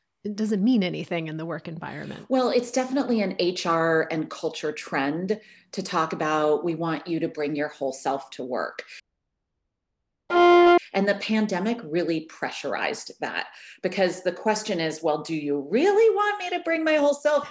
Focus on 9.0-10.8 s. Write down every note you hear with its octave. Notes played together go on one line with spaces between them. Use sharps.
F4